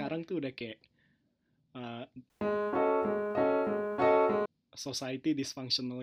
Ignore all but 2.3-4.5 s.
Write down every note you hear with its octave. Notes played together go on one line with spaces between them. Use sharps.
G#3
C#4 F#4 A4 D#5
G#3
C#4 F#4 A4 D#5
G#3
C#4 F#4 A4 D#5
G#3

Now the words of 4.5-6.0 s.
society dysfunctional